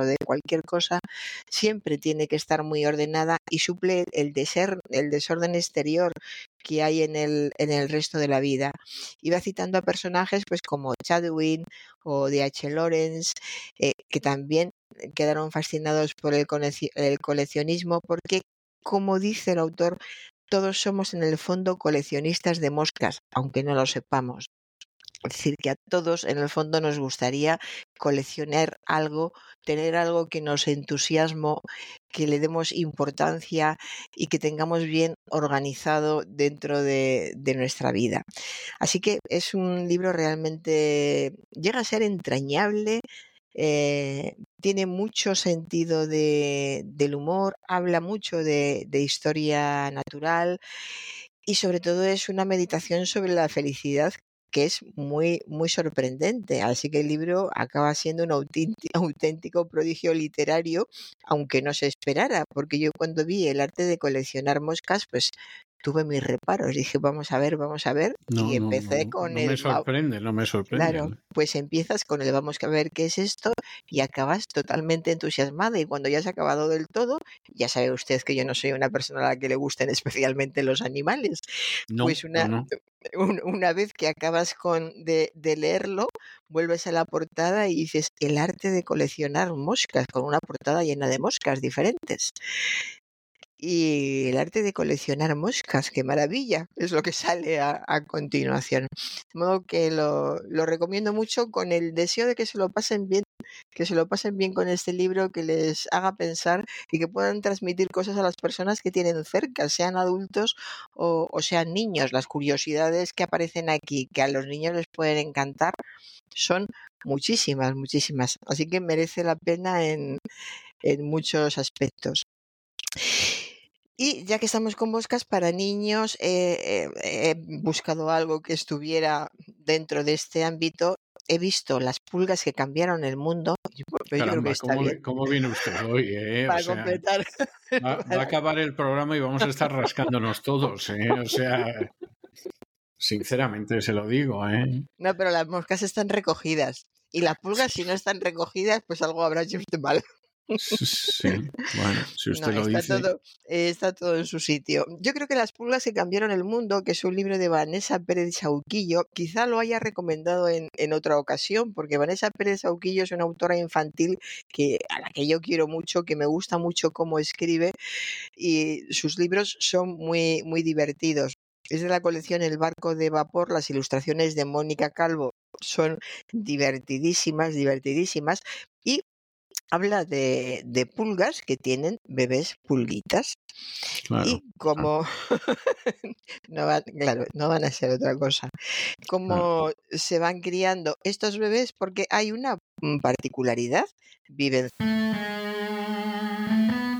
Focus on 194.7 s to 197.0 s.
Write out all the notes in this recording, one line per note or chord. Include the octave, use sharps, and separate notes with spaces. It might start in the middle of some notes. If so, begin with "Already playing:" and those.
A3
G#3
A3
B3